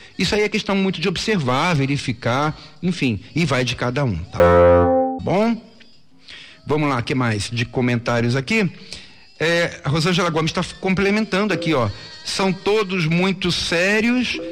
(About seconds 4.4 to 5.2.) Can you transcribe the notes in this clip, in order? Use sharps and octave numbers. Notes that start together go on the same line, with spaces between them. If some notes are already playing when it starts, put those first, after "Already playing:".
Already playing: F2 C5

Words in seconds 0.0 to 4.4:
Isso aí é questão muito de observar, verificar, enfim, e vai de cada um, tá